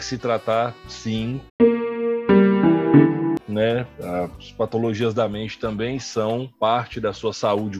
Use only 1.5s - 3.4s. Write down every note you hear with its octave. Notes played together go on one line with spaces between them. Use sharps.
A#3
G3
E3
D3
E3